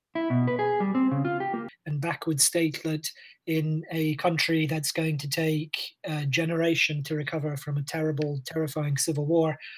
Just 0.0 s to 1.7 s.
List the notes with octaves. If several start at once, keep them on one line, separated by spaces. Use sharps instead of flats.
E4
B2
B4
G#4
G3
C4
C#3
F4
G4
A#3